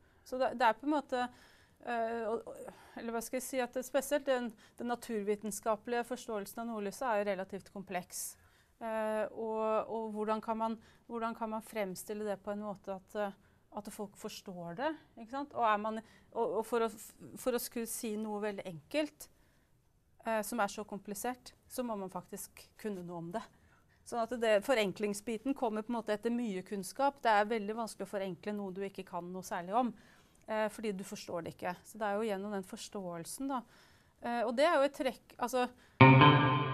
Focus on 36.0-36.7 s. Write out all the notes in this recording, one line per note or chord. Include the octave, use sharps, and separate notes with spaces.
C3
D3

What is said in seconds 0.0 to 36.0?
Så det, det er på en måte eller hva skal jeg si, at Spesielt den, den naturvitenskapelige forståelsen av nordlyset er relativt kompleks. Uh, og, og hvordan, kan man, hvordan, kan man, fremstille det på en måte at, uh, at folk forstår det? Og, man, og, og for, å, for, å, skulle si noe veldig enkelt, eh, som er så komplisert, så må man faktisk kunne noe om det. Sånn at det, Forenklingsbiten kommer på en måte etter mye kunnskap. Det er veldig vanskelig å forenkle noe du ikke kan noe særlig om. fordi du forstår det ikke. Så det er jo gjennom den forståelsen, da. og det er jo et trekk altså,